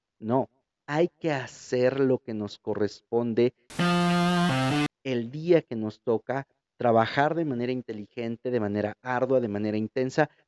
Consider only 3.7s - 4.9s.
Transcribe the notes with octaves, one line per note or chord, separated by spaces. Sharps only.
F3
C3
D3